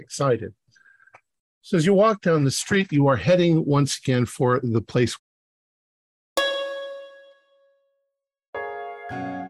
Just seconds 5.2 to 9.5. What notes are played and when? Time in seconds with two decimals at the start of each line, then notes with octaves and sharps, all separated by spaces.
6.37 C#5
8.54 G#4 A#4 C#5 F5
9.09 G2 B2 F#3 C#4 F#5 G#6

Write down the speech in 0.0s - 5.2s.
excited. So as you walk down the street, you are heading once again for the place